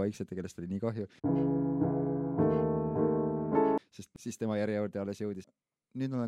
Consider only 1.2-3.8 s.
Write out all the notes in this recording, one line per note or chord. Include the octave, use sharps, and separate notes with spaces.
C#2 C#3 E3
C#2 C#3 E3
D#2 D#3 A3
D#2 D#3 A3
G#3 C#4 E4 A4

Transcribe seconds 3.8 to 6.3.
sest siis tema järjekord alles jõudis. nüüd nad